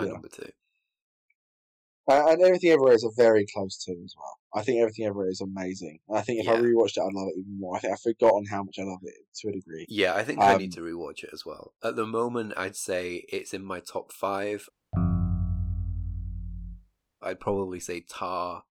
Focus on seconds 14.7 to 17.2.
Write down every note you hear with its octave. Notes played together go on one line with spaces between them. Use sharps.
G1 F2